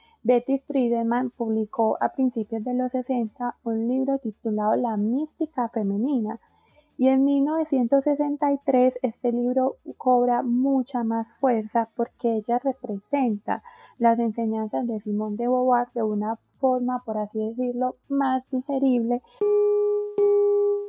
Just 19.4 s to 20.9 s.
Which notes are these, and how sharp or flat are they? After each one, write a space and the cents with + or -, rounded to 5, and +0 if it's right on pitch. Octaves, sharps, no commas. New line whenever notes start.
G#4 -5
G#4 -30